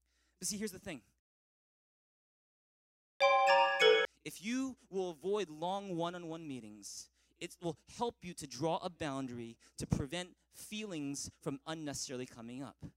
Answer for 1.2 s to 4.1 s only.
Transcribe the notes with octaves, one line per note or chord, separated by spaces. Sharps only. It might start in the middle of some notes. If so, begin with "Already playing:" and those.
C#5 G5 C6
A#5 D6 G#6 A6 D#7 E7
A4 B4 G#6 C#7 D#7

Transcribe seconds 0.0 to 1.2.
But see, here's the thing